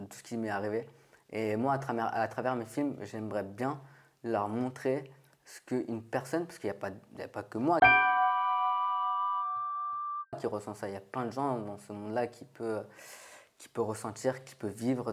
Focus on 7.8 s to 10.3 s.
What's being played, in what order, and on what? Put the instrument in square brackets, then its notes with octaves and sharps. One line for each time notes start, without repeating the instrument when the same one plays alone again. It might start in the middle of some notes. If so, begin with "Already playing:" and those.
[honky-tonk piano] F#5 [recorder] B5 [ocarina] D6 [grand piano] G6 D7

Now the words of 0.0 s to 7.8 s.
tout ce qui m'est arrivé. Et moi, à travers, mes films, j'aimerais bien leur montrer ce qu'une personne, parce qu'il n'y a, pas- a pas que moi